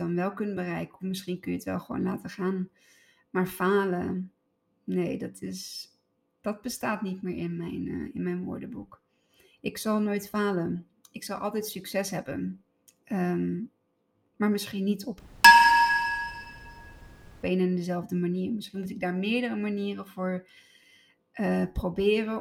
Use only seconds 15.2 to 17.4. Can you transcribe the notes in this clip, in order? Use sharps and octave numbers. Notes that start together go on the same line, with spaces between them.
A#5 G#6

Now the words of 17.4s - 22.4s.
een en dezelfde manier. Misschien moet ik daar meerdere manieren voor uh, proberen